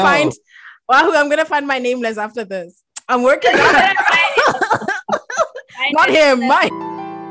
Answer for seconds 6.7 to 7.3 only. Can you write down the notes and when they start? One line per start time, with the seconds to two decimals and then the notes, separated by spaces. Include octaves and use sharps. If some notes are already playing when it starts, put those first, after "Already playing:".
Already playing: A2 E3 G3 B5 C6
6.81 A5
6.98 G5